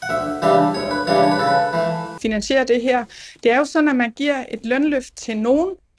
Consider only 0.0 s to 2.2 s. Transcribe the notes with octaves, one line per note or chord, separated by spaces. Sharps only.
F#5
D2 E5
C#3 E3 G3 D4 E5
D2 C#5
B4
C#3 E3 G3 D4 C#5
C#5
B4
C#3 A4
B4
E3 A3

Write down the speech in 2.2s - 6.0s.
finansiere det her. Det er jo sådan, at man giver et lønløft til nogen